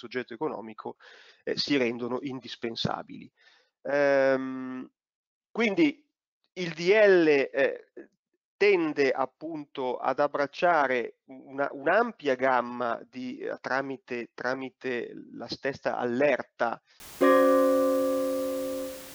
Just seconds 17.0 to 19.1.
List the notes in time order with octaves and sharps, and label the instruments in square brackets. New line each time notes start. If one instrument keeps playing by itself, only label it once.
[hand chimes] C#4 F#4 C5 D5 D6 A#6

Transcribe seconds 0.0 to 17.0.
soggetto economico, eh, si rendono indispensabili. Ehm, quindi il DL eh, tende appunto ad abbracciare un'ampia gamma di, eh, tramite, tramite la stessa allerta